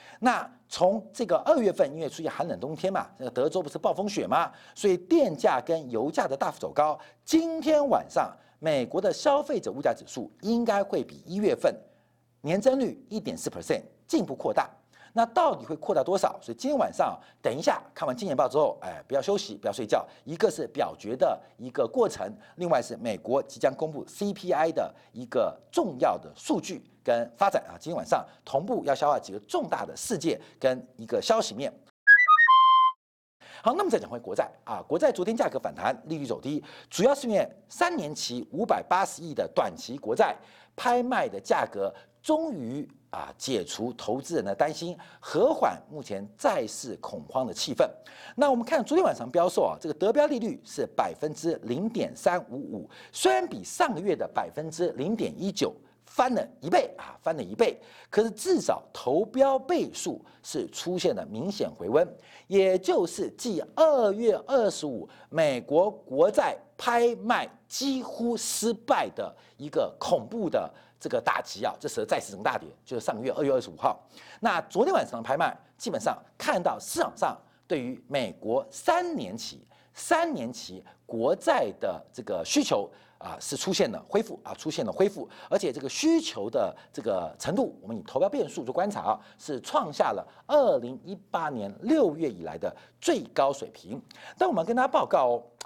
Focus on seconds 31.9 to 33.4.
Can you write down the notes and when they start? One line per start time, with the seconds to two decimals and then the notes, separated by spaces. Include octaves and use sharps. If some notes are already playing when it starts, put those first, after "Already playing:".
32.07 G#6
32.17 B6
32.28 D#6
32.38 A#6
32.48 C6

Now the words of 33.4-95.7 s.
好，那么再讲回国债啊，国债昨天价格反弹，利率走低，主要是因为三年期五百八十亿的短期国债拍卖的价格终于。啊，解除投资人的担心，和缓目前债市恐慌的气氛。那我们看昨天晚上标售啊，这个得标利率是百分之零点三五五，虽然比上个月的百分之零点一九翻了一倍啊，翻了一倍，可是至少投标倍数是出现了明显回温，也就是继二月二十五美国国债拍卖几乎失败的一个恐怖的。这个打击啊，这时候再次成大跌，就是上个月二月二十五号。那昨天晚上的拍卖，基本上看到市场上对于美国三年期、三年期国债的这个需求啊，是出现了恢复啊，出现了恢复，而且这个需求的这个程度，我们以投标变数做观察啊，是创下了二零一八年六月以来的最高水平。但我们跟大家报告哦，